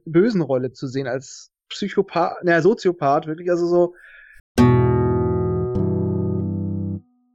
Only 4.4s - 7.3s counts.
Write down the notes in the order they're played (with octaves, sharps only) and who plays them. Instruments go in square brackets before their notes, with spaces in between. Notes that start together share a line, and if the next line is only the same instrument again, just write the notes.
[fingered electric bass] E2 G#2 E3 [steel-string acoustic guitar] B2
[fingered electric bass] G2 E3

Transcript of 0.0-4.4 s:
bösen Rolle zu sehen, als Psychopath, naja, Soziopath, wirklich, also so,